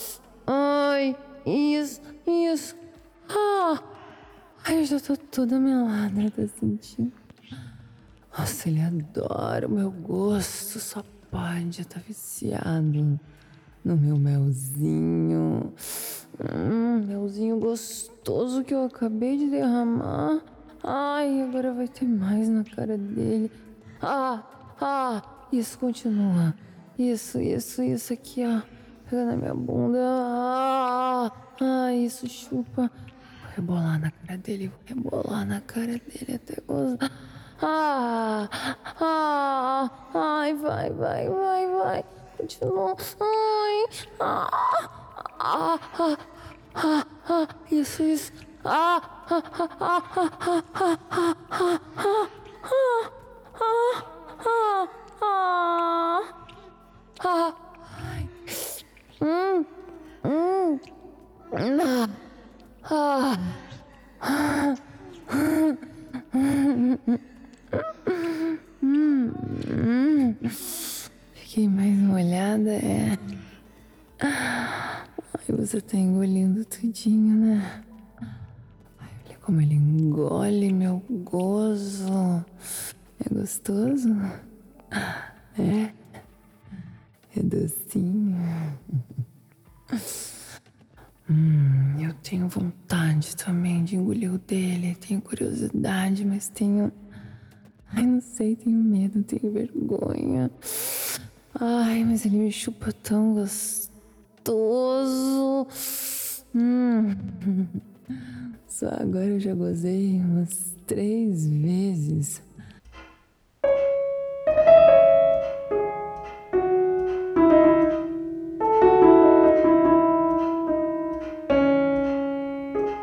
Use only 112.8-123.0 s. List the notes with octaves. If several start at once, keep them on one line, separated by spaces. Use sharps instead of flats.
C#5
D#5
D#5
E5
D#5
C#5
G#4
F#4
E4
D#4
E4
A4
F#4
E4
D#4
D#4
E4
E4
D#4
C#4
G#4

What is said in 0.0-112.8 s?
ai, isso, isso. Ah, ai, eu já tô toda melada, tá sentindo? Nossa, ele adora o meu gosto, só pode, tá viciado no meu melzinho. Hum, melzinho gostoso que eu acabei de derramar. Ai, agora vai ter mais na cara dele. Ah, ah, isso continua. Isso, isso, isso aqui, ó. Pega na minha bunda. Ah, ah isso chupa. Vou rebolar na cara dele, vou rebolar na cara dele até gozar. Ah, ah, ai, vai, vai, vai, vai. Continua. Ai, ah, ah, ah, ah, ah, isso, isso. Ah, ah, ah, ah, ah, ah, ah, ah, ah, ah, ah, ah, ah. Hum, como ele engole meu gozo. É gostoso? É. É docinho. Hum, eu tenho vontade também de engolir o dele. Tenho curiosidade, mas tenho Ai, não sei, tenho medo, tenho vergonha. Ai, mas ele me chupa tão gostoso. Hum. Só agora eu já gozei umas três vezes.